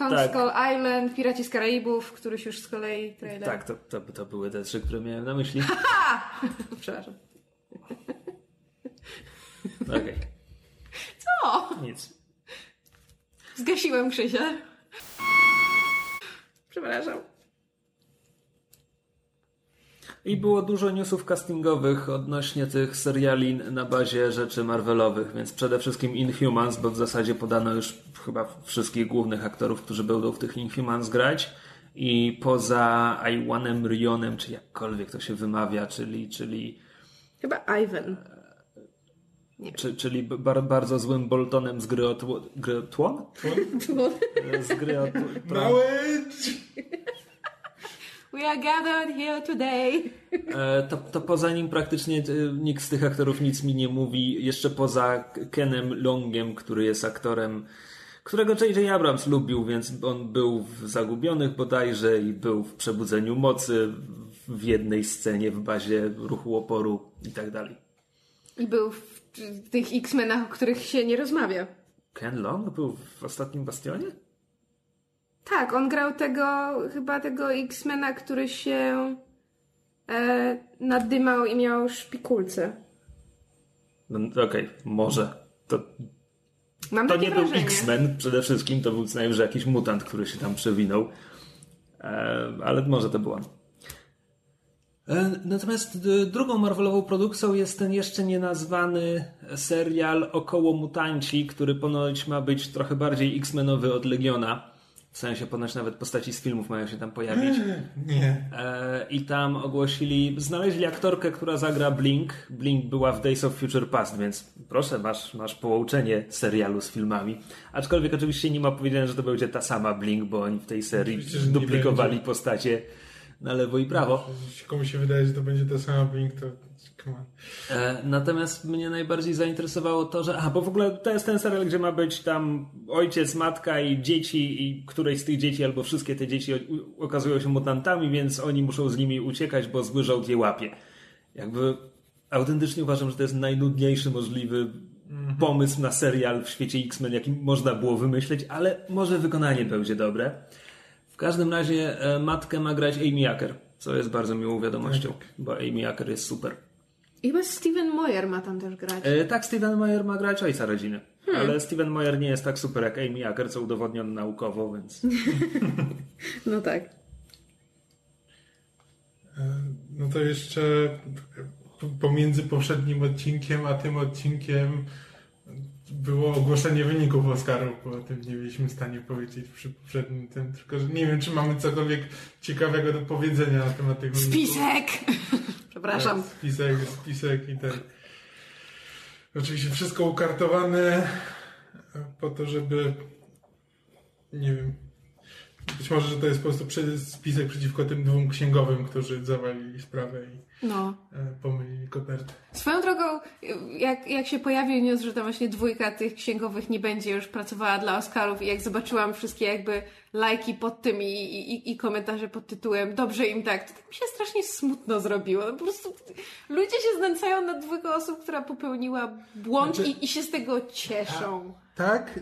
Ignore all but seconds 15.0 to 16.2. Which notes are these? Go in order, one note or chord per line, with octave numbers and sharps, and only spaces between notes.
C#6